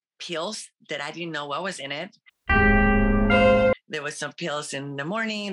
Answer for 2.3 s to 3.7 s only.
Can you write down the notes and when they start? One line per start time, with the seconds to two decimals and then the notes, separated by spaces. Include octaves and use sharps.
2.50 D1 G#1 D#2 A3 G4
3.30 A2 C#3 C5 F5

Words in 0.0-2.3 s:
pills that I didn't know what was in it.